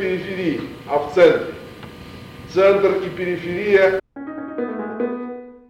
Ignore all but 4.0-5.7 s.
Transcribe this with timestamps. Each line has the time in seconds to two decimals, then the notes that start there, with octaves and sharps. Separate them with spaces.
4.16 C#4
4.27 D#4
4.38 C#4
4.48 D#4
4.58 B3
4.69 A3
4.79 G#3
4.90 A3
5.00 B3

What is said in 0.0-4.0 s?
периферии, а в центре. Центр и периферия,